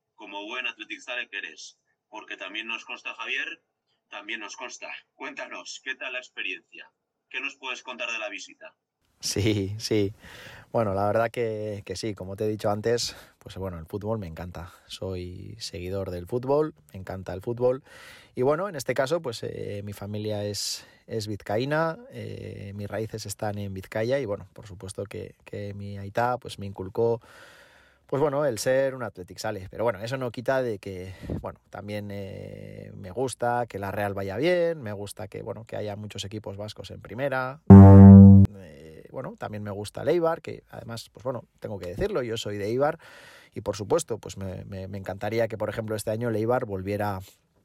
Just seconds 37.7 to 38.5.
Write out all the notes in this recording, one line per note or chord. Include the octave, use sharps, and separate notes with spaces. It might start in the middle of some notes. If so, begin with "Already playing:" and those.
Already playing: G2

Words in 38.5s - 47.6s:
Eh, bueno, también me gusta el Eibar, que además, pues bueno, tengo que decirlo, yo soy de Eibar y por supuesto, pues me, encantaría que, por ejemplo, este año el Eibar volviera,